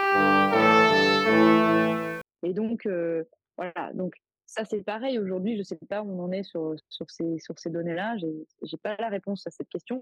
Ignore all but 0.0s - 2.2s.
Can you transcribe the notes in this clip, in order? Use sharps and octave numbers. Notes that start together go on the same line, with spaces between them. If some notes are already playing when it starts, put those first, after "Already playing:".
Already playing: G4
G2 D3
A2 E3 A4
G2 D3
A2 E3 A3
A2 E3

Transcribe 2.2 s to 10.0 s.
Et donc voilà, donc ça, c'est pareil. Aujourd'hui, je sais pas où on en est sur, sur ces, sur ces données-là. J'ai, pas la réponse à cette question.